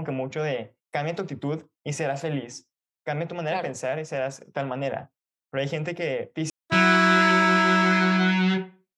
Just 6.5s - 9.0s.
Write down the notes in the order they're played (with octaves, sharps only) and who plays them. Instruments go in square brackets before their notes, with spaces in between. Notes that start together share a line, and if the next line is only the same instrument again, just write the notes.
[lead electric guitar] F#3 [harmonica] E4